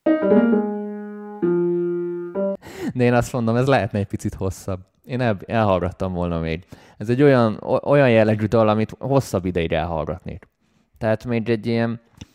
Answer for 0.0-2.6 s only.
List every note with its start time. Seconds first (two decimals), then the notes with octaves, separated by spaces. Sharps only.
0.06 D#4
0.22 G3
0.30 G#3
0.36 A#3
0.52 G#3
1.42 F3
2.35 G3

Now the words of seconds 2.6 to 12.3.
de én azt mondom, ez lehetne egy picit hosszabb. Én el, elhallgattam volna még. Ez egy olyan, olyan jellegű dal, amit hosszabb ideig elhallgatnék. Tehát még egy ilyen,